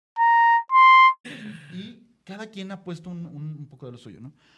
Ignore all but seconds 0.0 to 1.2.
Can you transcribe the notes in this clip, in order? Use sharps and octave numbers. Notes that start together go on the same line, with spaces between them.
A#5
C6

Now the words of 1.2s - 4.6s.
Y cada quien ha puesto un, un- un poco de lo suyo, ¿no?